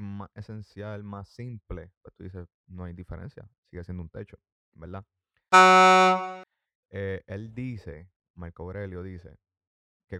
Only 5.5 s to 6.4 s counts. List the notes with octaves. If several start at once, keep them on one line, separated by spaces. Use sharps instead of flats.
F#3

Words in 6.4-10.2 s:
Eh, él dice, Marco Aurelio dice, que